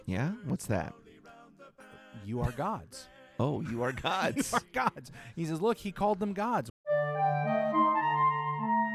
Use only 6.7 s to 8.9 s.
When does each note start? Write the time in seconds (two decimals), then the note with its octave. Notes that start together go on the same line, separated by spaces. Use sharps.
6.87 D3 D5
7.16 D3 G5
7.44 A3 D#5
7.72 D#4 C6
7.94 A5
8.01 D3 A#5
8.15 C6
8.29 D3 A#5
8.43 C6
8.51 A#5
8.58 A3 A5
8.67 A#5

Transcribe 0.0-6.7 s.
Yeah? What's that? You are gods. Oh, you are You God's. are gods. He says, Look, he called them gods.